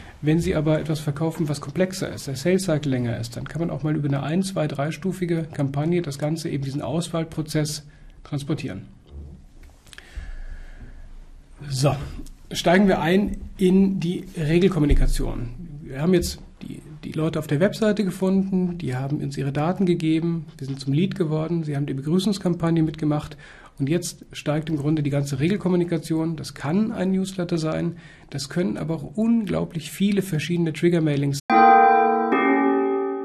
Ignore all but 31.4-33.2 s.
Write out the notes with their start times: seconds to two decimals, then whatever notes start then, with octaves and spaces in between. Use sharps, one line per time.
31.50 A#3 E4 A4 G5
32.32 C#4 G4